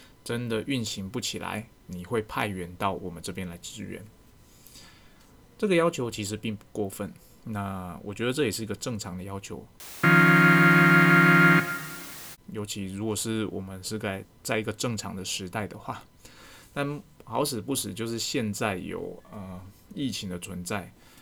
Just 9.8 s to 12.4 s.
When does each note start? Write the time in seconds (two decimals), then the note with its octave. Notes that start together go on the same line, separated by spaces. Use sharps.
10.04 D#3 F3 C#4 F4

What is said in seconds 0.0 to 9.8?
真的运行不起来，你会派员到我们这边来支援。这个要求其实并不过分。那我觉得这也是一个正常的要求，